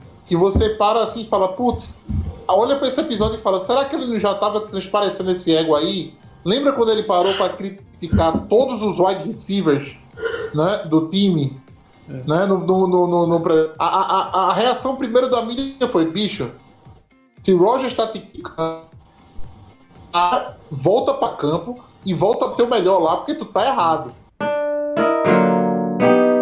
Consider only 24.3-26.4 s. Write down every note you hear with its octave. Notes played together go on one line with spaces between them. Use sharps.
D4
E4 A#4 D#5
D3 F#3 A#3 F4
B3 D#4 G4